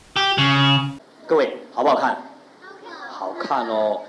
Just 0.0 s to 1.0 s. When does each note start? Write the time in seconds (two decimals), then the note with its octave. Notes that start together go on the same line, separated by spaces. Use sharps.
0.16 G4
0.38 C#3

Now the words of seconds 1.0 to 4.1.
各位好不好看？好看哦。